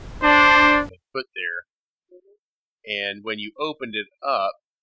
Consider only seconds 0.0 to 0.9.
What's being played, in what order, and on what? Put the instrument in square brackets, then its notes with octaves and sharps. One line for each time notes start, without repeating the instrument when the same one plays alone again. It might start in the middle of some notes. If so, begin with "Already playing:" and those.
[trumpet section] D4 [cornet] C5